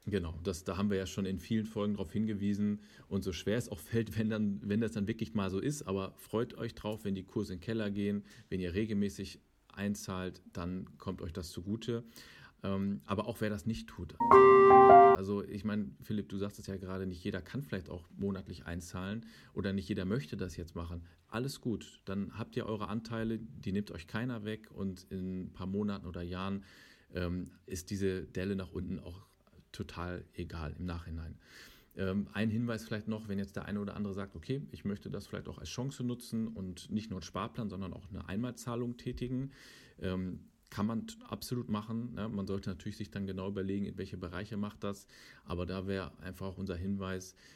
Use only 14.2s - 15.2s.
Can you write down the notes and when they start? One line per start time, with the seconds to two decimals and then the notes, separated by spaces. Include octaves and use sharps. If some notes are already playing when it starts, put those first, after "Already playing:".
Already playing: A#5
14.31 G4 C6
14.70 G5
14.89 F5